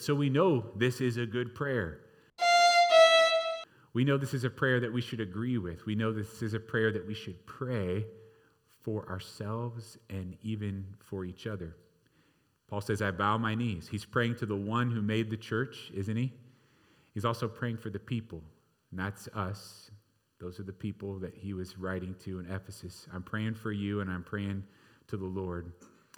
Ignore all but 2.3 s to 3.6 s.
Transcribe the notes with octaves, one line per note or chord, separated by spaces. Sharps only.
F5
E5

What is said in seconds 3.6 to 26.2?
We know this is a prayer that we should agree with. We know this is a prayer that we should pray for ourselves and even for each other. Paul says, I bow my knees. He's praying to the one who made the church, isn't he? He's also praying for the people and that's us. Those are the people that he was writing to in Ephesus. I'm praying for you and I'm praying to the Lord.